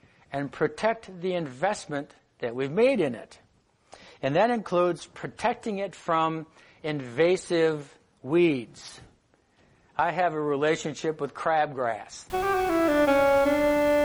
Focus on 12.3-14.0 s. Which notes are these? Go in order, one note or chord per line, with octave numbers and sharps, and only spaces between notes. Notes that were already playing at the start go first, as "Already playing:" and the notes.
F#4
G4
F#4
E4
D4
C#4
D4